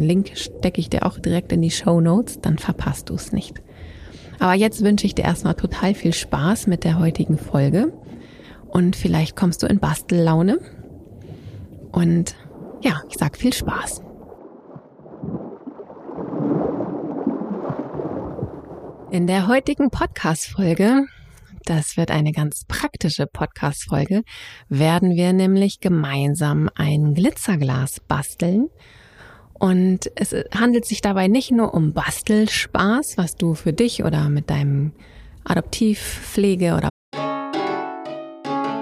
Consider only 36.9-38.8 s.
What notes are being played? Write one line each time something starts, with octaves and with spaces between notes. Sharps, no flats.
C#4 A4 C#5 D#5
G3 E4 F#4 G#4
A4
D#5
C#4 G#4
A3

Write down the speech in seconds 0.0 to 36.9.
Link stecke ich dir auch direkt in die Show Notes, dann verpasst du es nicht. Aber jetzt wünsche ich dir erstmal total viel Spaß mit der heutigen Folge und vielleicht kommst du in Bastellaune. Und ja, ich sag viel Spaß. In der heutigen Podcast-Folge, das wird eine ganz praktische Podcast-Folge, werden wir nämlich gemeinsam ein Glitzerglas basteln. Und es handelt sich dabei nicht nur um Bastelspaß, was du für dich oder mit deinem Adoptivpflege oder